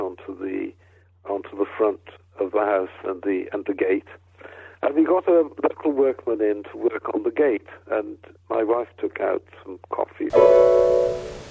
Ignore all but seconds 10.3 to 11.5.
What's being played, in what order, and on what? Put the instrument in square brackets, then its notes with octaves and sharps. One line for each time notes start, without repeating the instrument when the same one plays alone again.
[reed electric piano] F#4 A4 B4 C#5 D5 E5